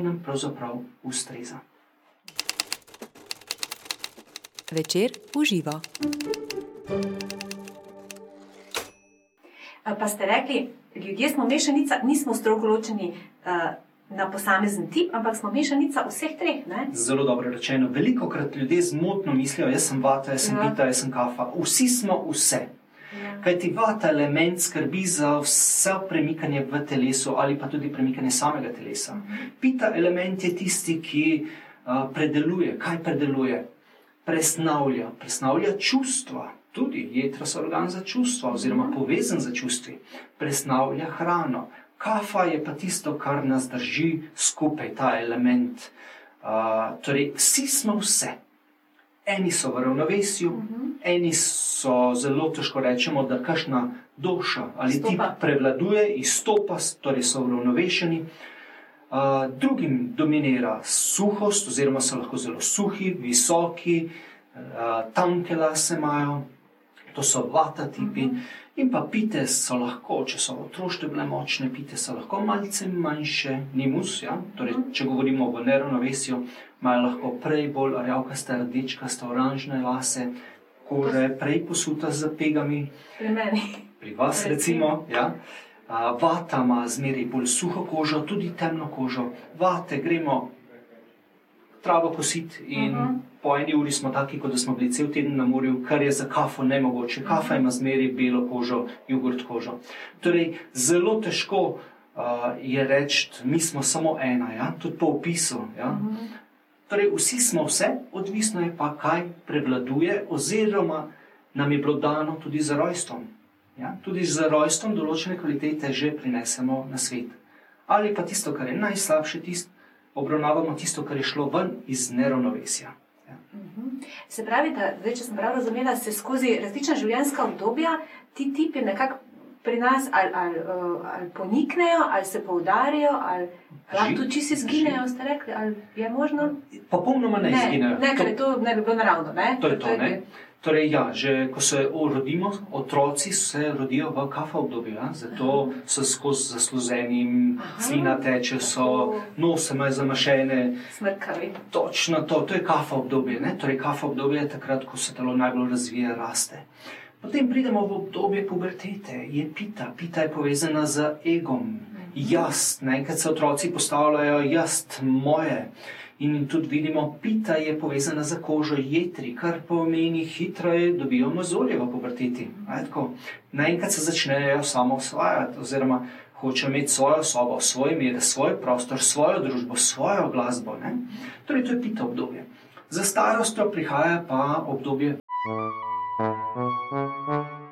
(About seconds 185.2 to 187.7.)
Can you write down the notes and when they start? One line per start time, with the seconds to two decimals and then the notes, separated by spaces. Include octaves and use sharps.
185.28 B5
185.45 A2 C#6
185.59 D6
185.70 C#6
185.82 B5
186.19 A2
186.55 B2 C#6
186.92 C#3
187.28 D3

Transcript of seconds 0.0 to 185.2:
nam pravzaprav ustreza. Večer uživa. Pa ste rekli, ljudje smo mešanica, nismo strogo ločeni uh, na posamezen tip, ampak smo mešanica vseh treh. Ne? Zelo dobro rečeno. Veliko krat ljudje zmotno mislijo, jaz sem vata, jaz sem Ja. pita, jaz sem kafa. Vsi smo vse. Kaj ti vata element skrbi za vse premikanje v telesu ali pa tudi premikanje samega telesa. Pita element je tisti, ki uh, predeluje. Kaj predeluje? Presnavlja, presnavlja čustva. tudi jetra so organ za čustva, oziroma povezan za čustvi, presnavlja hrano. Kafa je pa tisto, kar nas drži skupaj, ta element. Uh, torej, vsi smo vse. Eni so v ravnovesju, uh -huh. eni so zelo težko rečemo, da kašna duša ali ti prevladuje, izstopa, torej so uravnovešeni. Uh, drugim dominira suhost, oziroma so lahko zelo suhi, visoki, uh, tanke lase imajo, to so vata tipi. Uh -huh. In pa pite so lahko, če so otroštve bile močne, pite so lahko malce manjše, nimus. Ja? Torej, če govorimo o neravnovesju, imajo lahko prej bolj rjavkaste, rdečkaste, oranžne lase, kože prej posuta z pegami. Pri meni. Pri vas, recimo. Ja? Vata ima zmeraj bolj suho kožo, tudi temno kožo. Vate gremo travo kositi in uh -huh. po eni uri smo taki, kot da smo bili cel teden na morju, kar je za kafo nemogoče. Kafa ima zmeri belo kožo, jogurt kožo. Torej, zelo težko uh, je reči, mi smo samo ena, ja? tudi po opisu. Ja? Uh -huh. Torej, vsi smo vse, odvisno je pa, kaj prevladuje, oziroma nam je bilo dano tudi za rojstvom. Ja? Tudi za rojstvom določene kvalitete že prinesemo na svet. Ali pa tisto, kar je najslabše, tisto, obravnavamo tisto, kar je šlo ven iz neravnovesja. Ja. Mhm. Se pravi, da zdaj, če sem prav razumela, se skozi različna življenjska obdobja ti tipi nekako pri nas ali, ali, uh, ali poniknejo, ali se poudarijo, ali lahko tudi čisto izginejo, ste rekli, ali je možno? Popolnoma ne, ne izginejo. Ne, ker to ne bi bilo naravno. Ne? To je to, to je, Torej, ja, že ko se rodimo, otroci se rodijo v kafa obdobju, ja? zato so skozi zasluženi, slina teče, so nose imajo zamašene. Smrkavi. Točno to, to je kafa obdobje. Ne? Torej, kafa obdobje je takrat, ko se telo najbolj razvija, raste. Potem pridemo v obdobje pubertete, je pita, pita je povezana z egom, jaz, enkrat se otroci postavljajo, jaz, moje. In tudi vidimo, pita je povezana z kožo jetri, kar pomeni, hitro je dobijo mozolje v puberteti. Naenkrat se začnejo samo osvajati, oziroma hočejo imeti svojo sobo, svoj mir, svoj prostor, svojo družbo, svojo glasbo. Ne? Torej, to je pita obdobje. Za starostjo prihaja pa obdobje